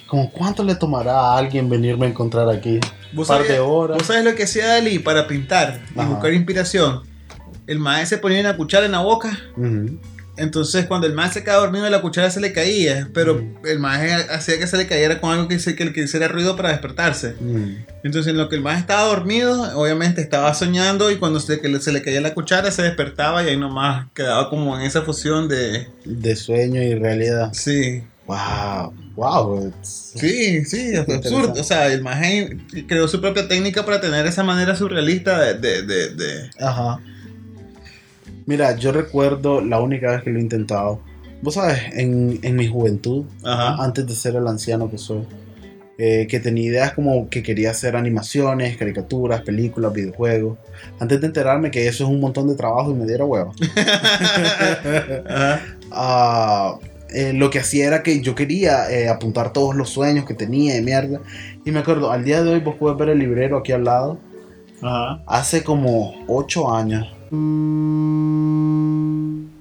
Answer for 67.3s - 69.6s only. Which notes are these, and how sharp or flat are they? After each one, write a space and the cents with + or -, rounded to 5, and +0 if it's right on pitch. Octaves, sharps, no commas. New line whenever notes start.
D#3 -20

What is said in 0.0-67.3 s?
Como, ¿cuánto le tomará a alguien venirme a encontrar aquí? Un ¿Vos par de horas. ¿Vos sabés lo que hacía Dalí para pintar y Ajá. buscar inspiración? El maestro se ponía una cuchara en la boca. Entonces, cuando el maestro se quedaba dormido, la cuchara se le caía. Pero Mm. el maestro hacía que se le cayera con algo que, se- que le hiciera ruido para despertarse. Mm. Entonces, en lo que el maestro estaba dormido, obviamente estaba soñando. Y cuando se, que le- se le caía la cuchara, se despertaba. Y ahí nomás quedaba como en esa fusión de. De sueño y realidad. Sí, Wow, wow. sí, sí, es absurdo. O sea, el maestro creó su propia técnica para tener esa manera surrealista de. de, de, de- Ajá. Mira, yo recuerdo la única vez que lo he intentado. Vos sabes, en, en mi juventud, Ajá. antes de ser el anciano que soy, eh, que tenía ideas como que quería hacer animaciones, caricaturas, películas, videojuegos. Antes de enterarme que eso es un montón de trabajo y me diera huevo. Ajá. Ah, eh, lo que hacía era que yo quería eh, apuntar todos los sueños que tenía de mierda. Y me acuerdo, al día de hoy vos puedes ver el librero aquí al lado. Ajá. Hace como 8 años,